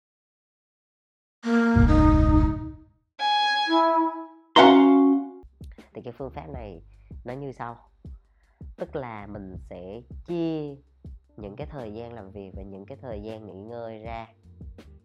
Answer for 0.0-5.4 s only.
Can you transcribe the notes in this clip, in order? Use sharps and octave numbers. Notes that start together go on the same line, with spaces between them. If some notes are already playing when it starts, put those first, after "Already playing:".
A#3
E1 C#2 G#2
D#4
G#5
E4
C#4 F#4 F5 F#5 A#5 C6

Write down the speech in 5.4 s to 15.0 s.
Thì cái phương pháp này nó như sau. Tức là mình sẽ chia những cái thời gian làm việc và những cái thời gian nghỉ ngơi ra